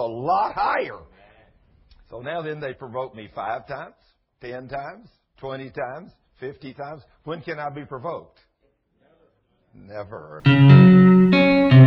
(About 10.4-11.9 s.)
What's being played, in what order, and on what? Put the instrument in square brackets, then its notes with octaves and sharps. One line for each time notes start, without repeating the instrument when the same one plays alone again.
[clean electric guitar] C#3
F#3
C#4
C3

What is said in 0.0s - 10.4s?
lot higher. So now then they provoke me five times, ten times, twenty times, fifty times. When can I be provoked? Never,